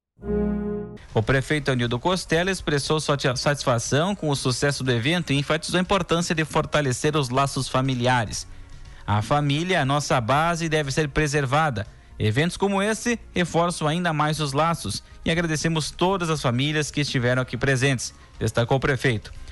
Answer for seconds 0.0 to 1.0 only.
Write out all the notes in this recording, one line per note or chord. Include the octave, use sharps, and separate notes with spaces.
B1 F3 G#3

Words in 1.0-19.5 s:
O prefeito Anildo Costello expressou sua satisfação com o sucesso do evento e enfatizou a importância de fortalecer os laços familiares. A família a nossa base deve ser preservada. Eventos como esse reforçam ainda mais os laços e agradecemos todas as famílias que estiveram aqui presentes, destacou o prefeito.